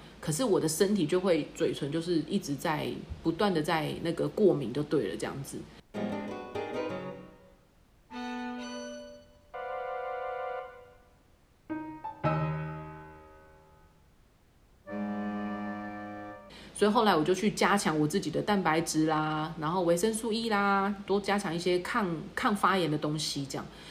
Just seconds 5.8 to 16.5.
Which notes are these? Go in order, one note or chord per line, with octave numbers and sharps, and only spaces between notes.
A2 E3 F3 G3 G#3 B3
G#3 C4 D4
F#4 B4
A#3 D4 D#4 G#4 G5
C4 D#4 F4 A#4 B4
C#3 F#3
B3 A4 F#5 A5
B4 D5 F#6
B4 C5 D5 F5 F#5
D#4
A5
D#2 D#4 D#5 E6
G#2 G3 G#3 D5